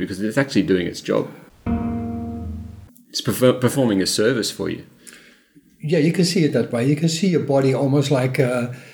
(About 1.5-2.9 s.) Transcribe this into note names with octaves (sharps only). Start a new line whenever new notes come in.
E2 G#2 A#3